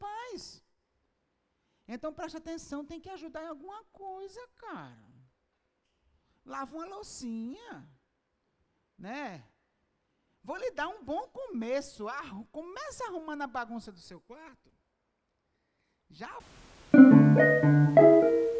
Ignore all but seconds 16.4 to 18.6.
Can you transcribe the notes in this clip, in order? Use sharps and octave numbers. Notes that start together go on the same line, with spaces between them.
C4 D4
D3 A3
B4 C#5 D#5
D3
E4 G#4 E5
A#4